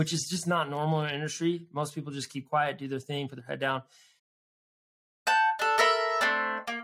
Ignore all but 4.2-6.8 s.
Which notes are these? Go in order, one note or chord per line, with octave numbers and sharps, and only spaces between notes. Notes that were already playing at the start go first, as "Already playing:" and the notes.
F#5 A5 G6
D4 A4
A4 A#4 E5 B5
A3 C4 D4
A#3